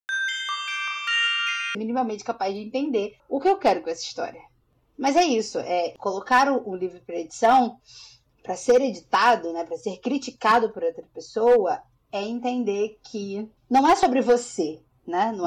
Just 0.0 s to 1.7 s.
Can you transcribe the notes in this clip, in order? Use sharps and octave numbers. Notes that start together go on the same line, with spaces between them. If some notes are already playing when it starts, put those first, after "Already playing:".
G6
C7 G7
D6
G6 D7 G7
D6
F6 A#6 F7
F6
C7 D#7